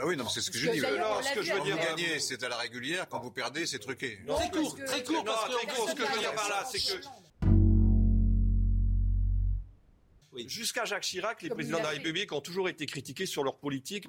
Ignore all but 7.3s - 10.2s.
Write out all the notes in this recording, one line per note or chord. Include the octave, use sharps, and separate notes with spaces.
F#1 A3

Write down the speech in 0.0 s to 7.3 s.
Bah oui, non, c'est ce que je dis. Ce que je veux dire, gagner, c'est à la régulière. Quand vous perdez, c'est truqué. Très court, très court. très court. Ce que je veux dire par là, c'est que